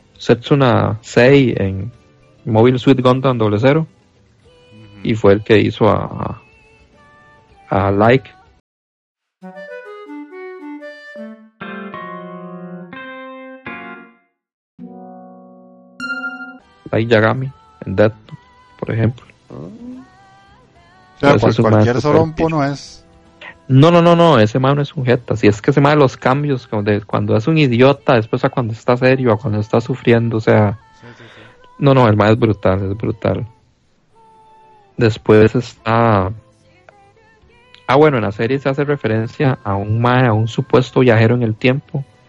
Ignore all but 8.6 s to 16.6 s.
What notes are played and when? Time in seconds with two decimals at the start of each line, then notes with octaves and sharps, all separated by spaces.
9.42 F#3
9.55 D5
9.69 B4
9.85 G#4
10.07 D4
10.31 F#4
10.61 D4
10.80 D5
11.17 A3
11.61 G3 A3 F4 C5
11.94 F3 F#3 D#5 C6 C#6
12.93 C4 C5
13.66 F#3 A#3 C#4 F4
14.79 F#3 A#3 B3
16.00 B3 C4 F6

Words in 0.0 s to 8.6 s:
Setsuna 6 en Mobile Suit Gundam 00 y fue el que hizo a, a Like,